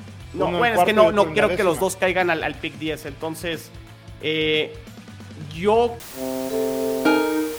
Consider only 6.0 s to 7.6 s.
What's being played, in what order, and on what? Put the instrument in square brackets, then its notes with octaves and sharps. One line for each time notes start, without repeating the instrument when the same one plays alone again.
[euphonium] C3
[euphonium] C3 [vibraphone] A4
[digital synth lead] D#4 [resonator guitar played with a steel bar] A#4 G#5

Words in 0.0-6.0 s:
No, bueno, es que no, no quiero que los dos caigan al, pick 10, entonces eh, yo